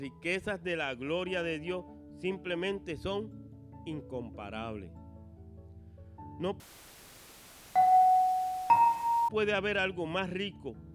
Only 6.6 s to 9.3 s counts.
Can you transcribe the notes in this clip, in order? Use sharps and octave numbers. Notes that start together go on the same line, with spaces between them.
F#5
A#5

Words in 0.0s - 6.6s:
riquezas de la gloria de Dios simplemente son incomparables. No